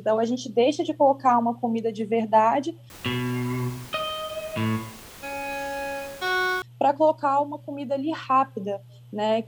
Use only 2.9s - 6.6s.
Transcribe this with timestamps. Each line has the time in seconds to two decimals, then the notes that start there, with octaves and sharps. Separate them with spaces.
3.06 B2
3.94 D#5
4.57 A2
5.23 C#4
6.21 F#4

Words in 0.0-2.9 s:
Então a gente deixa de colocar uma comida de verdade